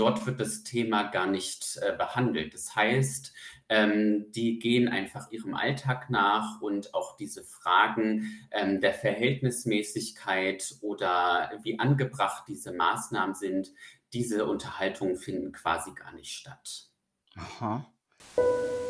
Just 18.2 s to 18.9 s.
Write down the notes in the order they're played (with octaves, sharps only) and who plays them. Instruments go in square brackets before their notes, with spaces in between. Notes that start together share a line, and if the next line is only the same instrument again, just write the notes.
[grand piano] B4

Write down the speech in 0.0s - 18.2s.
dort wird das Thema gar nicht äh, behandelt. Das heißt, ähm, die gehen einfach ihrem Alltag nach und auch diese Fragen ähm, der Verhältnismäßigkeit oder wie angebracht diese Maßnahmen sind, diese Unterhaltungen finden quasi gar nicht statt. Aha.